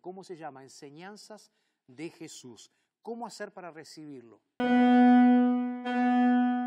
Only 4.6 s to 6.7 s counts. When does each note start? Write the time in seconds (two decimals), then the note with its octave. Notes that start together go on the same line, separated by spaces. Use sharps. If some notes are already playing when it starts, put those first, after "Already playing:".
Already playing: B3
5.85 B3